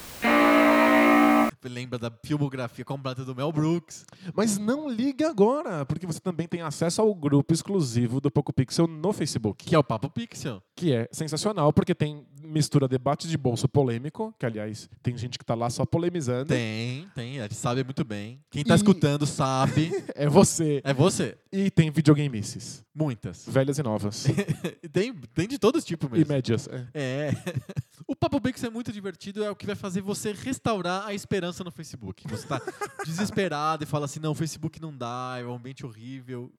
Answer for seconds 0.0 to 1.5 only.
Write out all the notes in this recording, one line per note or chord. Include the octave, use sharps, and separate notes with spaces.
A#3 D4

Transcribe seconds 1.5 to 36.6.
Lembra da filmografia completa do Mel Brooks. Mas não ligue agora, porque você também tem acesso ao grupo exclusivo do Poco Pixel no Facebook, Que é o Papo Pixel. que é sensacional, porque tem mistura debate de bolso polêmico, que aliás, tem gente que tá lá só polemizando. Tem, tem. A gente sabe muito bem. Quem tá E- escutando sabe. É você. É você. E tem videogamices, Muitas. velhas e novas. tem, tem de todos os tipos e mesmo. médias. é. É. O Papo Pixel é muito divertido, é o que vai fazer você restaurar a esperança no Facebook. Você tá desesperado e fala assim: não, o Facebook não dá, é um ambiente horrível.